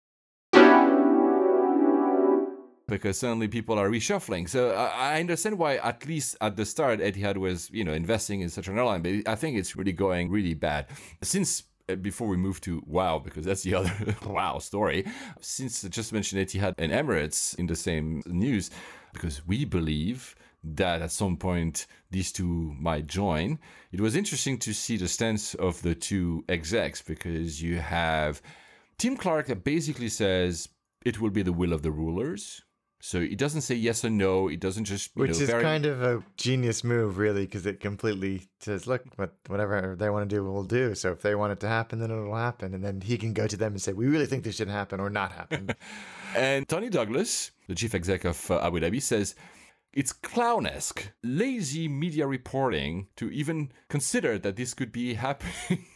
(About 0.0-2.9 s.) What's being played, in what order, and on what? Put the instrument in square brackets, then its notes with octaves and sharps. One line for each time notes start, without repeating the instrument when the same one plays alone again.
[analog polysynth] B3 C#4 D4 E4 F#4 G4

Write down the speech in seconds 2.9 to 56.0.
because suddenly people are reshuffling. So I understand why, at least at the start, Etihad was, you know, investing in such an airline, but I think it's really going really bad. Since uh, before we move to wow, because that's the other wow story. Since I just mentioned Etihad and Emirates in the same news, because we believe that at some point these two might join. It was interesting to see the stance of the two execs because you have Tim Clark that basically says it will be the will of the rulers. So it doesn't say yes or no. It doesn't just which know, is very... kind of a genius move, really, because it completely says, "Look, what whatever they want to do, we'll do." So if they want it to happen, then it'll happen, and then he can go to them and say, "We really think this should happen or not happen." and Tony Douglas, the chief exec of uh, Abu Dhabi, says it's clownesque, lazy media reporting to even consider that this could be happening.